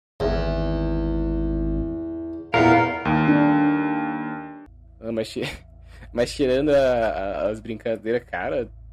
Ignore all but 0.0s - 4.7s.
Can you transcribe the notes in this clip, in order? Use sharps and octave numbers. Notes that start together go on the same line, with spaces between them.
G#1 E2
E2 A#2 B3 A#4 F5
D#2
D4